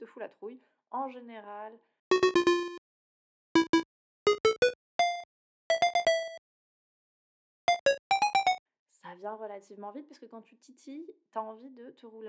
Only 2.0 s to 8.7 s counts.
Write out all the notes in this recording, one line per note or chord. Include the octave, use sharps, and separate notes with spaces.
F#4
F#4
F4
F4
E4
E4
G#4
A4
B4
F5
E5
F5
F5
E5
F5
C#5
G5
G#5
G5
F#5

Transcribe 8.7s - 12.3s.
ça vient relativement vite parce que quand tu titilles, tu as envie de te rouler